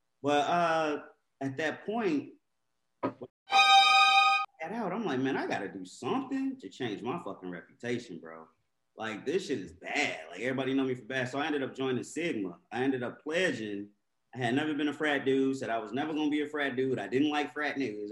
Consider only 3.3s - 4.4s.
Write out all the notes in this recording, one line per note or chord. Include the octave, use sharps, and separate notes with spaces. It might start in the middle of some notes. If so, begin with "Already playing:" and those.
G5 D#6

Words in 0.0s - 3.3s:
But uh, at that point, when